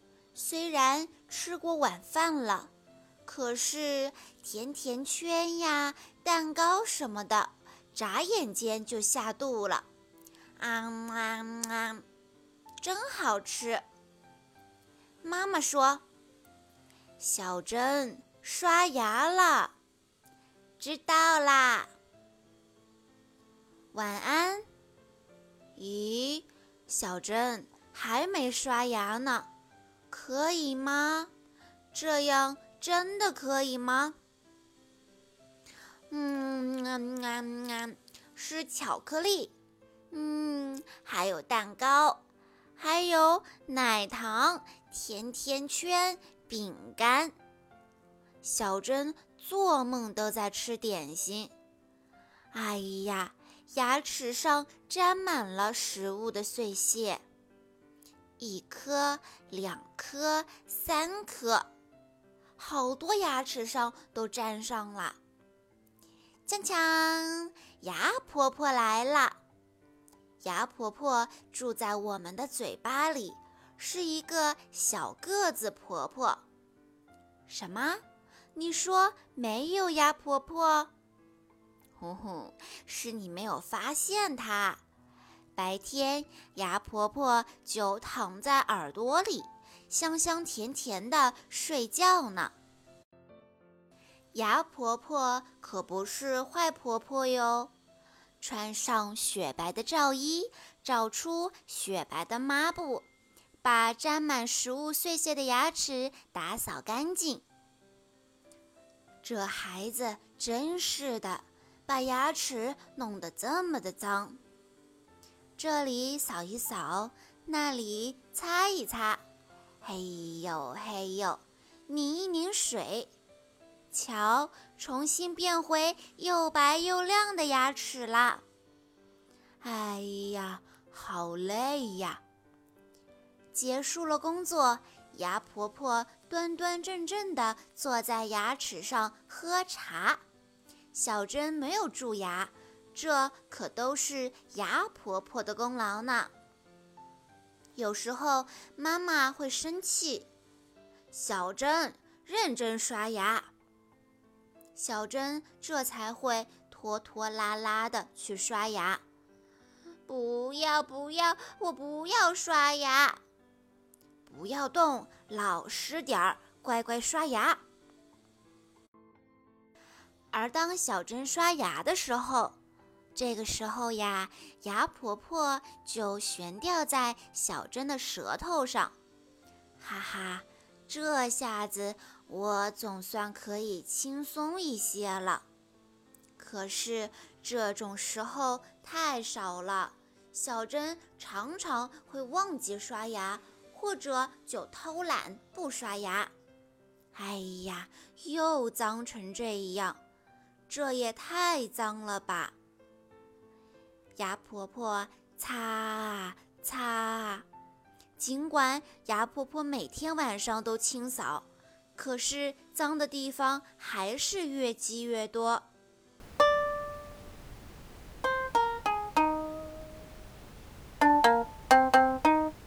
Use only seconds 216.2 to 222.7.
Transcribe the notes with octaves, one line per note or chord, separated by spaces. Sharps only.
D5
C5
A#4
G#4
D#4
D4
A#3
C4
C4
D#4